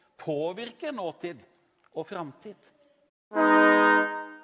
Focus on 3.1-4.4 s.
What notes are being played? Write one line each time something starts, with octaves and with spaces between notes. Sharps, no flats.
G#3 B3 D#4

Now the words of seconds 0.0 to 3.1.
påvirker nåtid og framtid.